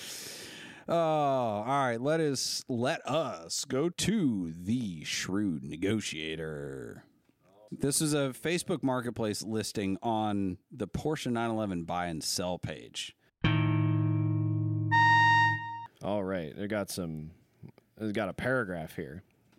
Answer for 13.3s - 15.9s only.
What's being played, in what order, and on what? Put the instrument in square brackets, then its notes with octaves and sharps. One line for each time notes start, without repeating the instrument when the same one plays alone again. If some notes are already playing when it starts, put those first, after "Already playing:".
[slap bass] A2 D#3
[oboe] A#5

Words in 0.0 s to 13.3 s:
Oh, all right. Let us let us go to the shrewd negotiator. This is a Facebook Marketplace listing on the Porsche 911 buy and sell page.